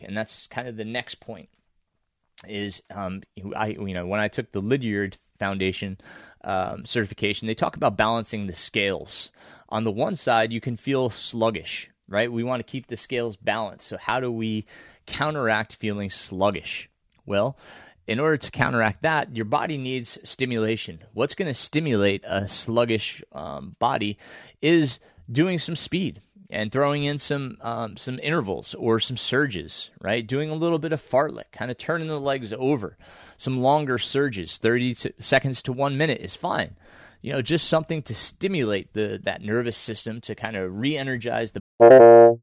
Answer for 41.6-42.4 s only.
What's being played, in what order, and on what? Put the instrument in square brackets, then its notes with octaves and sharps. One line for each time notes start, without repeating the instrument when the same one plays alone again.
[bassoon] A#2
C3
A#2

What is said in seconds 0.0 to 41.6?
And that's kind of the next point. Is um, I you know when I took the Lydiard Foundation um, certification, they talk about balancing the scales. On the one side, you can feel sluggish, right? We want to keep the scales balanced. So, how do we counteract feeling sluggish? Well, in order to counteract that, your body needs stimulation. What's going to stimulate a sluggish um, body is doing some speed and throwing in some um, some intervals or some surges, right? Doing a little bit of fartlek, kind of turning the legs over. Some longer surges, 30 to, seconds to one minute is fine. You know, just something to stimulate the that nervous system to kind of re-energize the